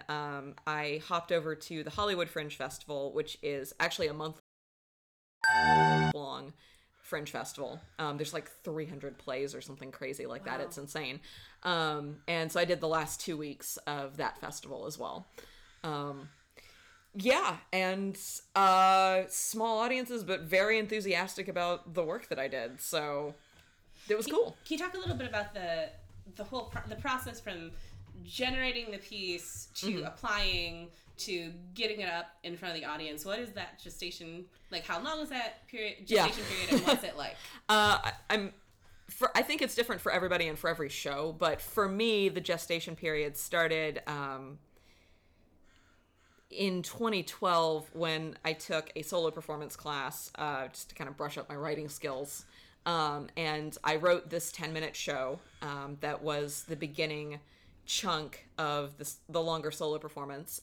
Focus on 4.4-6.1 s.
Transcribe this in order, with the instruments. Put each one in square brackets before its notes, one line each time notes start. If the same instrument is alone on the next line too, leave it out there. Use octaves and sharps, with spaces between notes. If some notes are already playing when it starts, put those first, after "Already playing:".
[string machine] D#2 F#5 [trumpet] A5 [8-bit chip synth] G6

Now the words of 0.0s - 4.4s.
um, I hopped over to the Hollywood Fringe Festival, which is actually a month